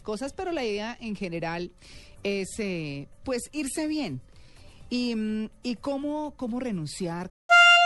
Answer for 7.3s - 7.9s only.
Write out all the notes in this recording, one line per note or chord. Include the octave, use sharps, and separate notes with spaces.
F5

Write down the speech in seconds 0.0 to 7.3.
cosas, pero la idea en general es eh, pues irse bien. Y, mm, y cómo, cómo renunciar,